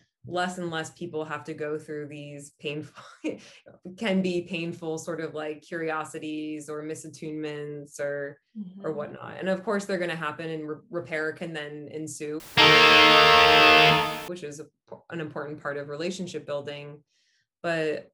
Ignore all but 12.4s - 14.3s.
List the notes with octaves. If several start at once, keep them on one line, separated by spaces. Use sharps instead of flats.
D#3 A#3 D#4 A4